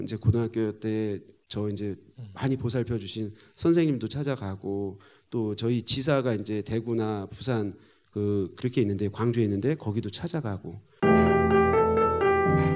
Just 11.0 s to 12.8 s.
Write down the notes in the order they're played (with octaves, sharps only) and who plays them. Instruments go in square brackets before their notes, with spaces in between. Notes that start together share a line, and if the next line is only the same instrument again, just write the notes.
[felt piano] F1 E2 B2 A3 E4 [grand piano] G4
[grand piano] G4
G4
A4
A4
G4
[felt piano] G1 F2 E3